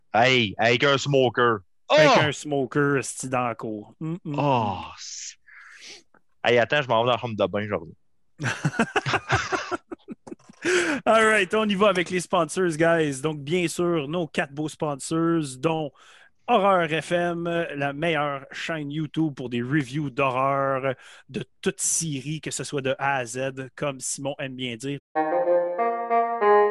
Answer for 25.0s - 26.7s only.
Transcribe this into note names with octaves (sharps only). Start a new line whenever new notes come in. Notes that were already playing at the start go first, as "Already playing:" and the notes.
D#3
F3
F3
A#3
A#3
G#3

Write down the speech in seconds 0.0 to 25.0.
Hey, avec un smoker. Oh! avec un smoker dans la cour. Mm, mm. Oh! c'est- Hey, attends, je m'en vais dans la chambre de bain, je reviens. All right, on y va avec les sponsors, guys. Donc, bien sûr, nos quatre beaux sponsors, dont Horreur FM, la meilleure chaîne YouTube pour des reviews d'horreur de toute série, que ce soit de A à Z, comme Simon aime bien dire,